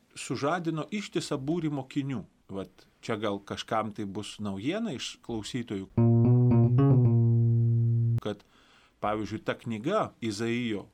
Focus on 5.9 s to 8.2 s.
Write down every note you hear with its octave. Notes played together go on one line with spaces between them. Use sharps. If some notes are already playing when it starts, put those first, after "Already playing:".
A#2
B2
A#2
B2
C#3
B2
A#2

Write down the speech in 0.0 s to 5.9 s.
sužadino ištisą būrį mokinių. Vat čia gal kažkam tai bus naujiena iš klausytojų,